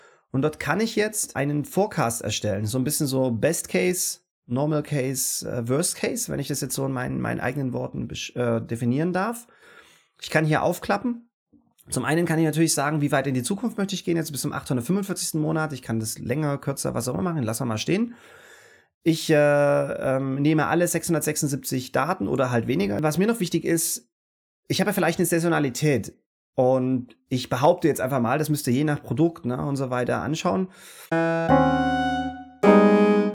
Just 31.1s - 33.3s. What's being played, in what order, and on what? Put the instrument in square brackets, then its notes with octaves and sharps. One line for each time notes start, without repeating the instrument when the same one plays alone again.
[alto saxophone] E3
[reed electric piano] D#2 C4 C#4 [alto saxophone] F#5
[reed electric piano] G3 B3 D#4 [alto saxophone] G#3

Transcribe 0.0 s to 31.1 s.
und dort kann ich jetzt einen Forecast erstellen. So ein bisschen so Best Case, Normal Case, äh, Worst Case, wenn ich das jetzt so in meinen, meinen eigenen Worten äh, definieren darf. Ich kann hier aufklappen zum einen kann ich natürlich sagen, wie weit in die Zukunft möchte ich gehen, jetzt bis zum 845. Monat. Ich kann das länger, kürzer, was auch immer machen. Lassen wir mal stehen. Ich äh, ähm, nehme alle 676 Daten oder halt weniger. Was mir noch wichtig ist, ich habe ja vielleicht eine Saisonalität. Und ich behaupte jetzt einfach mal, das müsst ihr je nach Produkt ne, und so weiter anschauen.